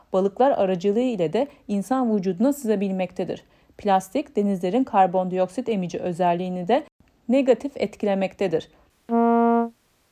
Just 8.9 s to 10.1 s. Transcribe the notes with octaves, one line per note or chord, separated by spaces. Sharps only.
A#3